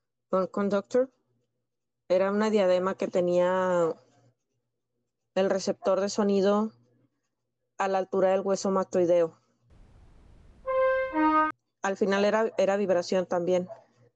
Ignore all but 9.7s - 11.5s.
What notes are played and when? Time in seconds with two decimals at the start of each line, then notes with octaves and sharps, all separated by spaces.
10.67 C5
11.13 D#4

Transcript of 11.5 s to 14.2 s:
Al final era, era vibración también.